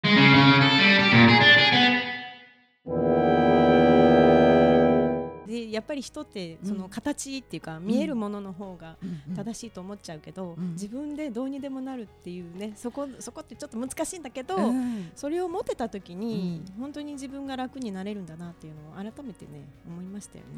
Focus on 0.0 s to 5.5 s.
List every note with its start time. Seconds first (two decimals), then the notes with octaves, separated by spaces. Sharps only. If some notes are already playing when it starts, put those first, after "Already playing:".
0.04 G#3
0.16 C#3
0.34 C#3
0.61 A4
0.79 G3
0.99 G4
1.12 A#2
1.28 G#4
1.41 D4
1.58 G#4
1.72 B3
2.88 A#1 E2 D#3 B3 E4 G5